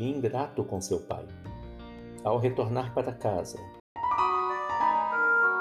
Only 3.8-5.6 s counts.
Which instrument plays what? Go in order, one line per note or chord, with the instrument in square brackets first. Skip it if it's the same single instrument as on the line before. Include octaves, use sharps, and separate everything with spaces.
[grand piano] A#5
B5
D6
[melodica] F#4 [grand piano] B5 D#6
[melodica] D5
[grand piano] A#5
[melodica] D#4 [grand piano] G#5 B5
[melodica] A#4
F#4